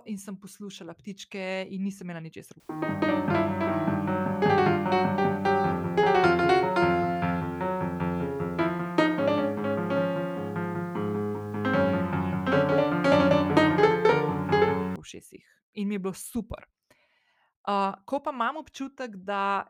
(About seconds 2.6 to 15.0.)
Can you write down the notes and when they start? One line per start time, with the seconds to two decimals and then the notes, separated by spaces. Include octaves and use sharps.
2.69 D#3
2.82 D#4
2.89 G2
3.02 D#4
3.08 F#3 D4
3.28 G2 F4
3.35 E4
3.48 F#3
3.61 E4
3.67 D#3
3.88 G2
4.07 F#3
4.26 G2
4.42 G#4
4.46 G2 G4
4.58 F#4
4.66 G2 F4
4.85 F#3
4.92 F#4
5.05 G2
5.18 G4
5.25 G2
5.45 F#3 G4
5.64 F2
5.84 F2
5.97 G#4
6.03 F#3 G4
6.15 F#4
6.23 F2 F4
6.39 C#3 F4
6.49 F#4
6.63 F#3
6.76 F4
6.82 F2
7.02 F2
7.22 F2
7.41 F2
7.61 F#3
7.80 F2
8.00 F2
8.20 C#3
8.40 F2
8.58 F3 E4
8.79 F3
8.98 F3 D#4
9.18 G#2 C#4
9.27 D4
9.37 G#2 C#4
9.57 G#2
9.64 C#4
9.77 F3
9.90 C#4
9.97 F3
10.16 F3
10.36 G#2
10.56 F3
10.75 F3
10.95 G#2
11.14 G#2
11.35 G#2
11.54 G#2
11.65 C4
11.73 F#2 C#4
11.93 F3
12.13 F#2
12.33 F#2
12.46 C4
12.52 D3 C#4
12.69 D3 C#4
12.78 D4
12.91 F3
13.04 C#4
13.12 F#2 D4
13.20 C#4
13.31 F#2 D4
13.50 D3
13.57 D#4
13.70 F3
13.78 G#4
13.83 A4
13.90 F3
14.05 A4
14.09 D3 A#4
14.29 F#2
14.49 F#2 G#4
14.62 A4
14.68 F#2